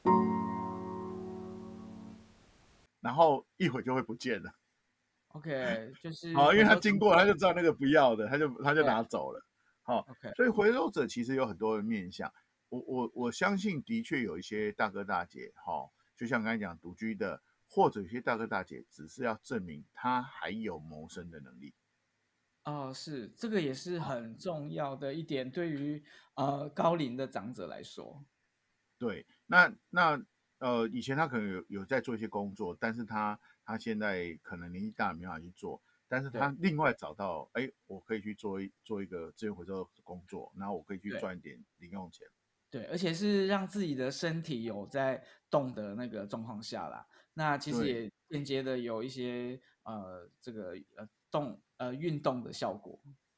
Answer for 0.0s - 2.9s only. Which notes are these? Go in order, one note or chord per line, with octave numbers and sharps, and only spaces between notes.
F#2 A2 F#3 F#4 A#5 C6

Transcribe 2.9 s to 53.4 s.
然后一会就会不见了。OK， 就是好，因为他经过，他就知道那个不要的，他就他就拿走了。好，OK，所以回收者其实有很多的面向。我我我相信，的确有一些大哥大姐，哈，就像刚才讲独居的，或者有些大哥大姐，只是要证明他还有谋生的能力。哦，是，这个也是很重要的一点，对于呃高龄的长者来说。对，那那。呃，以前他可能有有在做一些工作，但是他他现在可能年纪大，没办法去做。但是他另外找到，哎，我可以去做一做一个资源回收的工作，然后我可以去赚一点零用钱。对，而且是让自己的身体有在动的那个状况下啦。那其实也间接的有一些呃这个呃动呃运动的效果。